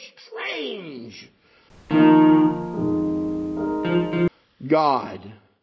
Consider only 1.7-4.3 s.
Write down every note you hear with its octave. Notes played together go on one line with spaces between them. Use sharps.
D#3 F3 A#3 F4 A#4 D#5
F2 D#3 G#3
G#3 D#4 A#4
F3
F3